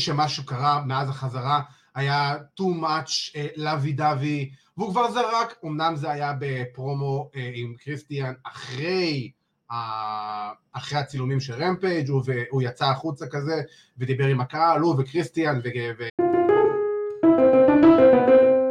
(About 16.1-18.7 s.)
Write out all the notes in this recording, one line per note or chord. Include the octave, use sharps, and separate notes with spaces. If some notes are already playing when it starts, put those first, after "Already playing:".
F4
F4
G#4
A4
G#4
E4
C4
C4
D4
E4
C4
B3
C4
C4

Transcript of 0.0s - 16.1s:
שמשהו קרה מאז החזרה, היה too much uh, דווי, והוא כבר זרק, אמנם זה היה בפרומו uh, עם קריסטיאן אחרי אחרי הצילומים של רמפייג' הוא, הוא יצא החוצה כזה ודיבר עם הקהל, הוא וקריסטיאן